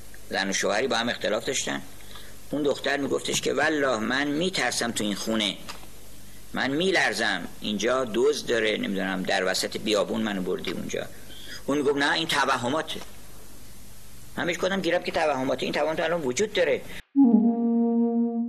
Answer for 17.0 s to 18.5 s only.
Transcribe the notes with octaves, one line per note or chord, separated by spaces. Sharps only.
C#4
A#3
G#3
A#3